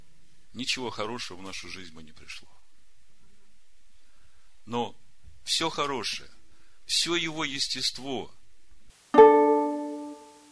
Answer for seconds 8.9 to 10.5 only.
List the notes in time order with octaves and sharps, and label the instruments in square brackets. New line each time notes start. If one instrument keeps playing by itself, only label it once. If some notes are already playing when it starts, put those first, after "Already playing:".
[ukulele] D4 A4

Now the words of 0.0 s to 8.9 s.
ничего хорошего в нашу жизнь бы не пришло. Но все хорошее, все его естество,